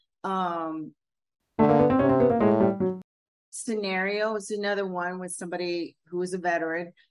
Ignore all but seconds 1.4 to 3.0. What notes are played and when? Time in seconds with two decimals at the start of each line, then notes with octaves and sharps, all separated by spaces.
1.59 D3 A3
1.69 A#3
1.79 B3
1.90 C4
1.99 C3 C#4
2.09 C4
2.20 B3
2.30 A#3
2.39 A2 G#3
2.60 G3
2.80 F#3